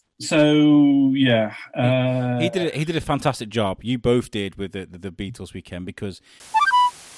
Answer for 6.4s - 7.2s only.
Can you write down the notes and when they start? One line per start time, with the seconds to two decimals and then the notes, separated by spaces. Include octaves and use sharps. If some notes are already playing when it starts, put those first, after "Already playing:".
6.54 A5
6.60 D6
6.66 G6
6.72 B5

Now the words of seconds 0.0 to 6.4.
so yeah, uh, he did. A, he did a fantastic job. You both did with the, the, the Beatles weekend because,